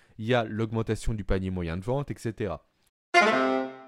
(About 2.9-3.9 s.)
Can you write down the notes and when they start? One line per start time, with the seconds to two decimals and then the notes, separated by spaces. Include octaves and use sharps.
3.15 F4
3.20 G#3
3.26 A3
3.32 C3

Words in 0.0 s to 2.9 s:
il y a l'augmentation du panier moyen de vente, etc.